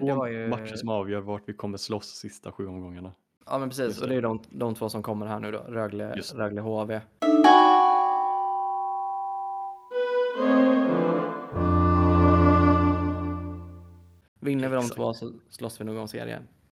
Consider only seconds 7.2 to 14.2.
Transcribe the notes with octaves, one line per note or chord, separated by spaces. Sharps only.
D4 D#4 A4 E5
F#4 D5 G5 G#5 B5
B4
A3 A#3 C4 C5 C#5 D#5
D3 E3 F3 B4 C5
F2 D4